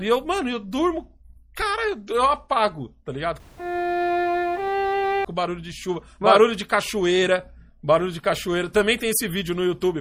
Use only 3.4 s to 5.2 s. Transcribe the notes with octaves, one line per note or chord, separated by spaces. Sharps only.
F4
G4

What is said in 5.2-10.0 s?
Com barulho de chuva. Mano. Barulho de cachoeira. Barulho de cachoeira. Também tem esse vídeo no YouTube.